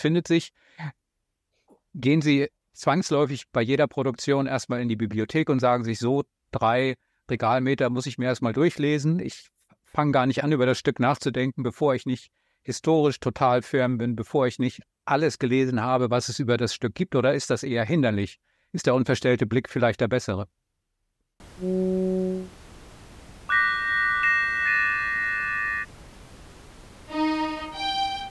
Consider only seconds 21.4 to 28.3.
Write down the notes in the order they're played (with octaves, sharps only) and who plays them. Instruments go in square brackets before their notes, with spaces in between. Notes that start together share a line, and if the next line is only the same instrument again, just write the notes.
[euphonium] F#3
[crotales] D6 F#6 G6 A#6 B6
A#6 C7 E7
A6 C7 D#7
[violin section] D#4
G5